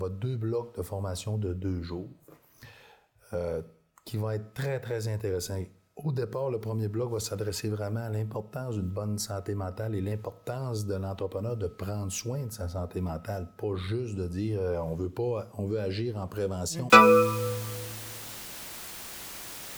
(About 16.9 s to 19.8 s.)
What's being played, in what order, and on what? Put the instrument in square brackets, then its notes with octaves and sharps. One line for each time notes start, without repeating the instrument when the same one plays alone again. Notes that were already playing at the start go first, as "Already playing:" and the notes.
[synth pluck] A2 B4 D6 E6 D#7